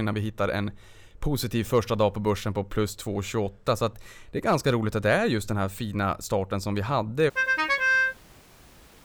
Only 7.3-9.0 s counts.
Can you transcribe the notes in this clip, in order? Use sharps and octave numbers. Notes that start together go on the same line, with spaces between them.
C5
C5
D#4
C#5
C5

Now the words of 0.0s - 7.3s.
innan vi hittar en positiv första dag på börsen på plus 2,28 så att det är ganska roligt att det är just den här fina starten som vi hade.